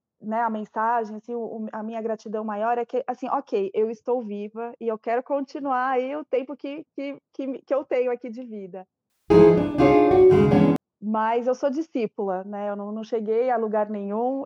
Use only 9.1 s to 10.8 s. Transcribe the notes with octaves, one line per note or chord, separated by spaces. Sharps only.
E3 F3 G#3 D#4 E4 G#4
D4
D4 D#4 F4 G#4 C#5
F#4
D#2 C#3 G#3
E3 G#3 B3 C#4 D4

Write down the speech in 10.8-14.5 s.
mas eu sou discípula, né? Eu não, não cheguei a lugar nenhum.